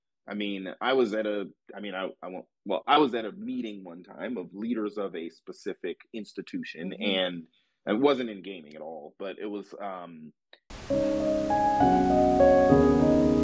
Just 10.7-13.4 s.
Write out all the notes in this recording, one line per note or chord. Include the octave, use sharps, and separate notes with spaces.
C#3 G#3 D#4 C#5
D#5
G#5
C#2 C#3 F#3 B3 F#5
D#5
C#5
D#2 C#3 B3 G#4
D#4